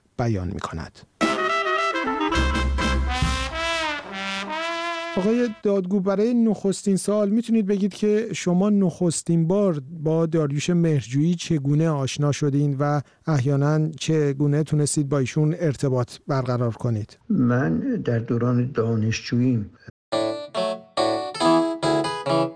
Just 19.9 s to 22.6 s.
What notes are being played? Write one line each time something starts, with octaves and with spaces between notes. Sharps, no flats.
A2 D4
F#3 A3
A2 D4 F#4
A4
E3 B3 E4 G#4
D2 E4 G#4
G#4 B4
C#3 E3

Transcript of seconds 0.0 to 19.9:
بیان می کند. آقای دادگو برای نخستین سال می‌تونید بگید که شما نخستین بار با داریوش مهرجویی چگونه آشنا شدین و احیانا چگونه تونستید با ایشون ارتباط برقرار کنید؟ من در دوران دانشجویی